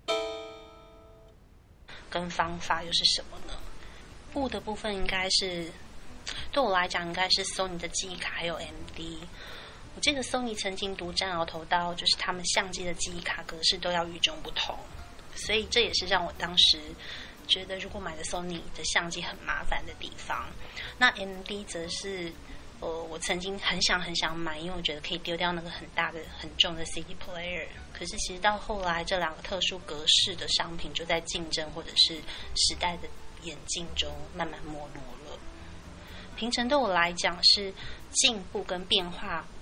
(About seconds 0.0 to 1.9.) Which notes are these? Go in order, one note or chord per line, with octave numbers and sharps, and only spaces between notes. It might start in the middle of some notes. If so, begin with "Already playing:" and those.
D#4 E4 A4 E5 G5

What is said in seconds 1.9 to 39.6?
跟方法又是什么呢？不的部分应该是。对我来讲，应该是 Sony 的记忆卡还有 MD。我记得 Sony 曾经独占鳌头到，就是他们相机的记忆卡格式都要与众不同，所以这也是让我当时 觉得，如果买的 Sony 的相机很麻烦的地方。那 MD 则是，呃，我曾经很想很想买，因为我觉得可以丢掉那个很大的、很重的 CD player。可是其实到后来，这两个特殊格式的商品就在竞争或者是时代的演进中慢慢没落了。平成对我来讲是进步跟变化